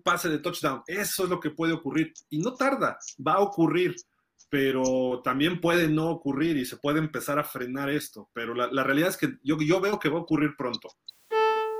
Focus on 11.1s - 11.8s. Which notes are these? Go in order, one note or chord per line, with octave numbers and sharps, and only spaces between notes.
A4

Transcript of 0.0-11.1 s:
pase de touchdown. Eso es lo que puede ocurrir. Y no tarda, va a ocurrir, pero también puede no ocurrir y se puede empezar a frenar esto. Pero la, realidad es que yo, yo veo que va a ocurrir pronto